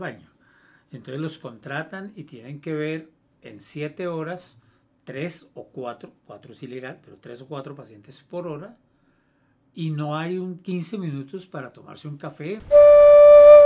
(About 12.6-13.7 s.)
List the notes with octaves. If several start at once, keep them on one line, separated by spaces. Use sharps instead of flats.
D5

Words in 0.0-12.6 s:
baño. Entonces los contratan y tienen que ver en siete horas tres o cuatro, cuatro es ilegal, pero tres o cuatro pacientes por hora y no hay un 15 minutos para tomarse un café,